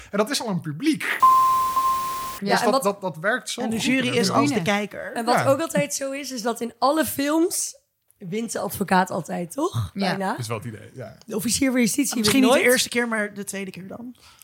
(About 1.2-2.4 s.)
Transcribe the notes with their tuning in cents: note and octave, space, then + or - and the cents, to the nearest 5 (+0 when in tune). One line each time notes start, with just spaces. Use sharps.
C6 -5
C6 +5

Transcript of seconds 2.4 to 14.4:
Ja, dus en dat, wat- dat, dat werkt zo En de jury is als de kijker. En wat Ja. ook altijd zo is, is dat in alle films wint de advocaat altijd, toch? Ja. Bijna. Dat is wel het idee, ja. De officier van justitie Misschien niet de eerste keer, maar de tweede keer dan.